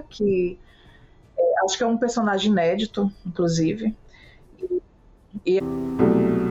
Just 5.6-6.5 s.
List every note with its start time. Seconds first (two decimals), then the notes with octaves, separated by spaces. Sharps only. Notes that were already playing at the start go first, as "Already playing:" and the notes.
Already playing: E2 C3 E3 C4
5.99 C2 B2 F#3 A3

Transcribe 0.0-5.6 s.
que é, acho que é um personagem inédito, inclusive. E,